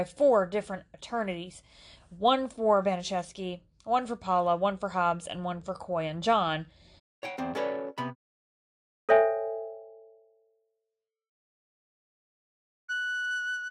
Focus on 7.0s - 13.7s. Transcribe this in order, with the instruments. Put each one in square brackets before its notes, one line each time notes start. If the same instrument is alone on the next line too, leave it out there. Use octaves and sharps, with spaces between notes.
[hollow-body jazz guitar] C#5 F#5 G5
E2 C4 C5
C#4 F#4 A4 B4 C#5 D5
C3 B3 B5
[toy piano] A4 C5 C#5 E5 G5 G#5
[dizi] F#6